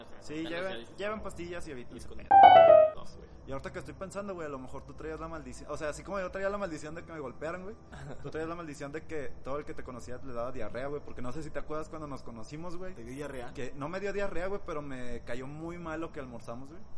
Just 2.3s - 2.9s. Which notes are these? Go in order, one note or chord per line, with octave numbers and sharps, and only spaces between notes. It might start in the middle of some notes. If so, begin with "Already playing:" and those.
G5
F#5
E5
D#5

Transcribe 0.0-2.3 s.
Sí, sé, lleven no. pastillas y Y eviten con pedos.